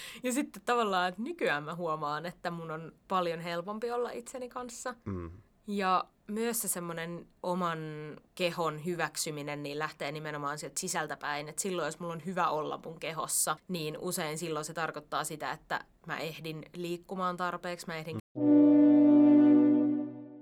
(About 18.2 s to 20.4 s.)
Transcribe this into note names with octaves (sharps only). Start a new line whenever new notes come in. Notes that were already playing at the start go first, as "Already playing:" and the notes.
B2 D4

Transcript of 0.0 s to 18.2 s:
ja sitten tavallaan, että nykyään mä huomaan, että mun on paljon helpompi olla itseni kanssa. Mm. Ja myös se semmoinen oman kehon hyväksyminen niin lähtee nimenomaan sieltä sisältäpäin. Että silloin, jos mulla on hyvä olla mun kehossa, niin usein silloin se tarkoittaa sitä, että mä ehdin liikkumaan tarpeeksi, mä ehdin mm.